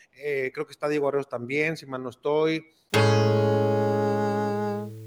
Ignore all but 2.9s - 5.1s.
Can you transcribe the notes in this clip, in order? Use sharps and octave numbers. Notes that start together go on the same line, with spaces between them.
A2 G#3 C#4 G#4